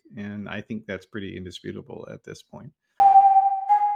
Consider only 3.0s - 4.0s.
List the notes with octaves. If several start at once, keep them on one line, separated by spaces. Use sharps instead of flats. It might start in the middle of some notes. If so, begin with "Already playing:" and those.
Already playing: G5
G#5